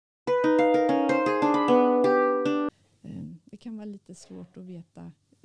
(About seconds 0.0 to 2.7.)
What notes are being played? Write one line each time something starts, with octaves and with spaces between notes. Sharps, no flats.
B4
D#4
F5
A#4
C#4
C5
G#4
D4
B5
B3
G4
D4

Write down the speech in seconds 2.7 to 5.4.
eh, det kan vara lite svårt att veta